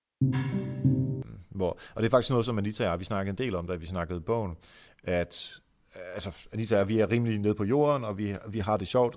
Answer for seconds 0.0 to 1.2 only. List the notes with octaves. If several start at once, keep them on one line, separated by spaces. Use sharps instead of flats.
C3
G3
C3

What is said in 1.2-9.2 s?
hvor, og det er faktisk noget, som Anita og jeg, vi snakkede en del om, da vi snakkede bogen, at altså, Anita og vi er rimelig nede på jorden, og vi, vi har det sjovt,